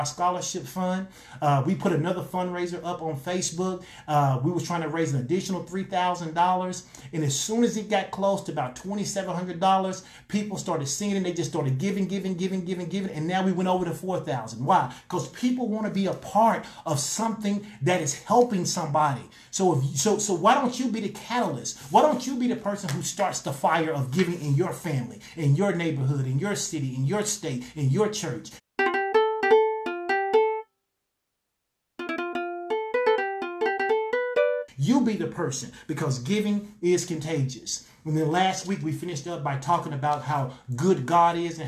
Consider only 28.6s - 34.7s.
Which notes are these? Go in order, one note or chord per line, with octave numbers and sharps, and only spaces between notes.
G4
F4
G4
A4
G4
A4
F4
G4
A4
F4
E4
F4
F4
A4
B4
A4
G4
F4
A4
G4
G4
A4
B4
B4 D5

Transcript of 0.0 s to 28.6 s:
scholarship fund. Uh, we put another fundraiser up on Facebook. Uh, we was trying to raise an additional $3,000. And as soon as it got close to about $2,700, people started singing and they just started giving, giving, giving, giving, giving. And now we went over to 4,000. Why? Because people want to be a part of something that is helping somebody. So if so so why don't you be the catalyst? Why don't you be the person who starts the fire of giving in your family, in your neighborhood, in your city, in your state, in your church?